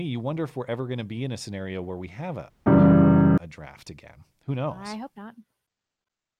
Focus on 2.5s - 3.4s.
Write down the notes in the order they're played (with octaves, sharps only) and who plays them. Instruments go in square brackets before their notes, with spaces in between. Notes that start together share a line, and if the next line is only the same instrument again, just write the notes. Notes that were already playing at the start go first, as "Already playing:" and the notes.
[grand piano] F#2 C#3 E3 G3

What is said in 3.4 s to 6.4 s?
a draft again. Who knows? I hope not.